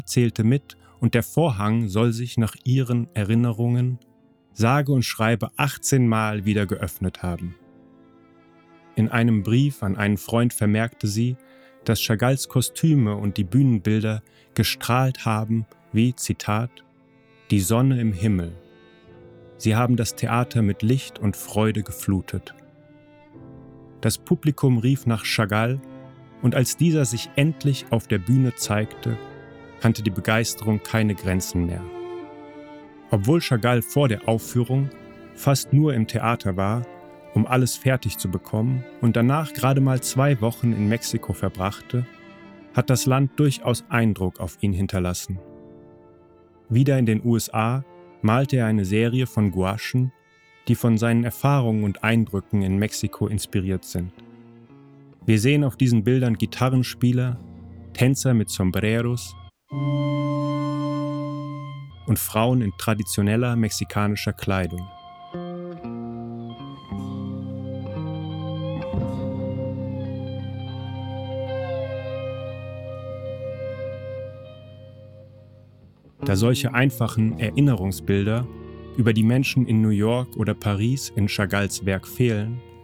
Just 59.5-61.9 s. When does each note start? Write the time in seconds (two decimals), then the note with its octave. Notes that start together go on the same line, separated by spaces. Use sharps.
59.72 C#3 D4 C6